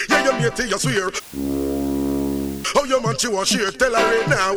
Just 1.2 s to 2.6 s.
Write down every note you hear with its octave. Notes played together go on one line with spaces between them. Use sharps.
C#2